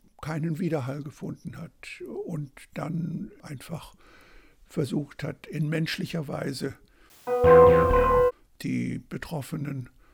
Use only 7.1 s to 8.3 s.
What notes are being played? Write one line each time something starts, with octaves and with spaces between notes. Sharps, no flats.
B3 B4
E2 C4 F4 C5
E2
D#1 B4 C5